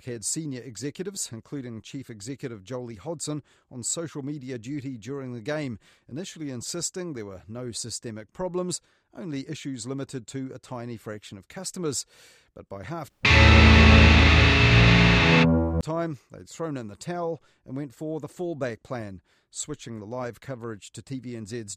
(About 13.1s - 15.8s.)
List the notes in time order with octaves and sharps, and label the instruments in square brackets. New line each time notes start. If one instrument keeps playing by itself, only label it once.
[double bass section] A1 D#2 A2 [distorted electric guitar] C#3 A3
[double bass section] A#1
E2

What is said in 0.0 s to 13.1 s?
had senior executives, including Chief Executive Jolie Hodson, on social media duty during the game, initially insisting there were no systemic problems, only issues limited to a tiny fraction of customers. But by half